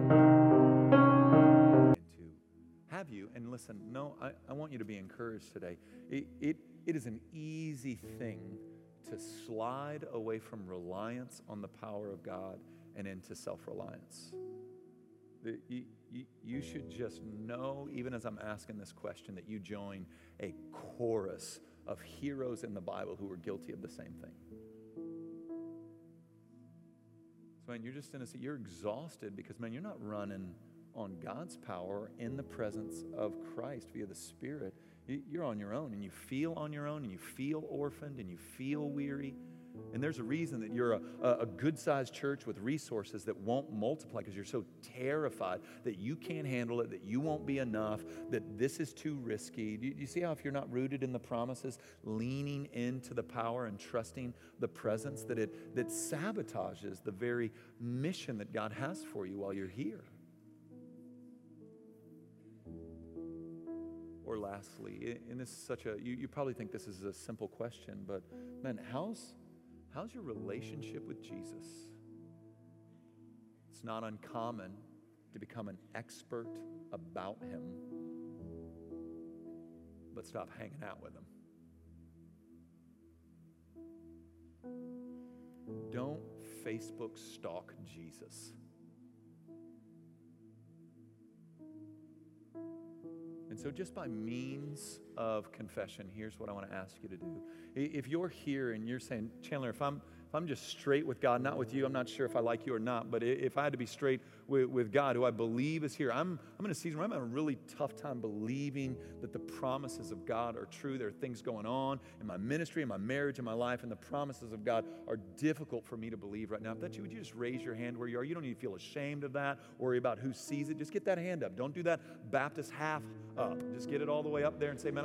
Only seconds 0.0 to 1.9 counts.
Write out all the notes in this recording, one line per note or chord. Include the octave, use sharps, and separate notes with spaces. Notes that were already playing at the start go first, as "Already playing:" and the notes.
Already playing: C3 D#3
D#3
C3
C#4
D#3
C3